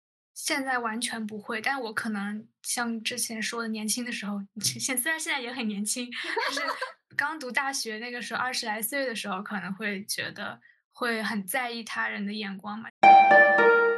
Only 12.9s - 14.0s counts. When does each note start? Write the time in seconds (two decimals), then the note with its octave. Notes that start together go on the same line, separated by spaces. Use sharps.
13.03 G5
13.31 D5
13.58 A#4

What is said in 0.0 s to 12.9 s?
现在完全不会，但我可能像之前说的，年轻的时候， 现虽然现在也很年轻，就是刚读大学那个时候，二十来岁的时候，可能会觉得会很在意他人的眼光嘛。